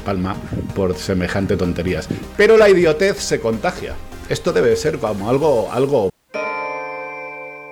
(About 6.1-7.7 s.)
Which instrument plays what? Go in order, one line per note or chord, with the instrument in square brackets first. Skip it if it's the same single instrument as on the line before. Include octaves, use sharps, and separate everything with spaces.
[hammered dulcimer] D3 [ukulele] A#4 D#5 [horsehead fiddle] C5 [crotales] D7 D#7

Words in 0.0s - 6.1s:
Palma por semejante tonterías. Pero la idiotez se contagia. Esto debe ser como algo, algo